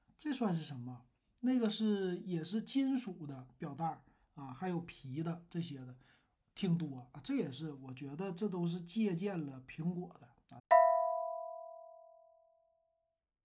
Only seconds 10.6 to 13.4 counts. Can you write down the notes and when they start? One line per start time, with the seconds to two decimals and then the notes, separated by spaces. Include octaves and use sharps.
10.71 E5 F5 B5